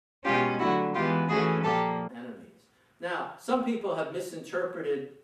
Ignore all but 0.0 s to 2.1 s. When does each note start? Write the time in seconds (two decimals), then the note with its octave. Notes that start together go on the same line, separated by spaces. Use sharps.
0.24 B2 G#3 C#4 F4 G4
0.59 D3 F#3 A3 E4 F#4
0.94 E3 G#3 B3 F4 G4
1.29 E3 A3 C#4 F#4 G#4
1.64 A#2 F3 A#3 G4 A4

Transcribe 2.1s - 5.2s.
enemies. Now, some people have misinterpreted,